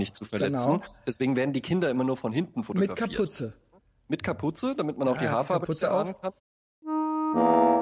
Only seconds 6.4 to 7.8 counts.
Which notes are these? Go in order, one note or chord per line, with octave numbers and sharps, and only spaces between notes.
D#4
E2 A#3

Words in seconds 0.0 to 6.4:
nicht zu verletzen. Genau. Deswegen werden die Kinder immer nur von hinten fotografiert. Mit Kapuze. Mit Kapuze, damit man auch die Haarfarbe nicht erahnen kann.